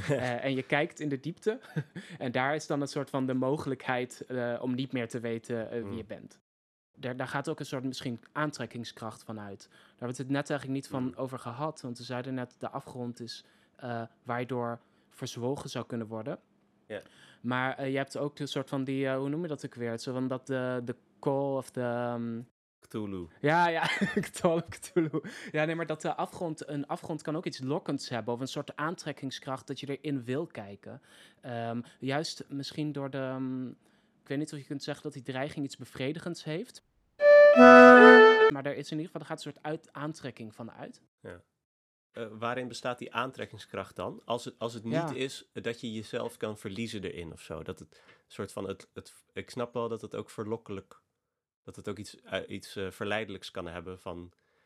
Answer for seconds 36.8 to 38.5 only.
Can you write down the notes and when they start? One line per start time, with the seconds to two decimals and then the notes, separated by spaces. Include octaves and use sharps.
37.21 D5
37.56 B3 E5
37.97 A4